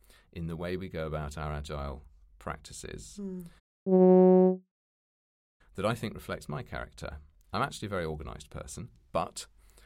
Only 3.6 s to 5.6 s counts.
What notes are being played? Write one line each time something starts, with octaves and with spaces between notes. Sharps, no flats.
F#3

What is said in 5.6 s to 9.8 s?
that I think reflects my character. I'm actually a very organised person, but